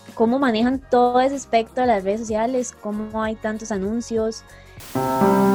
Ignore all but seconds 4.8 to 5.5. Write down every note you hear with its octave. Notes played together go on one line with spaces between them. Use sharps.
C3
G3